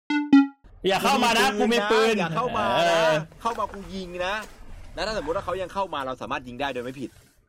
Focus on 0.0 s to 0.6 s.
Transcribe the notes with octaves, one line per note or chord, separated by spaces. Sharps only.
D4
C#4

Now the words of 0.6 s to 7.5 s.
อย่าเข้ามานะกูมีปืนอย่าเข้ามาเอนะอเข้ามากูยิงนะแล้วถ้าสมมติว่าเขายังเข้ามาเราสามารถยิงได้โดยไม่ผิด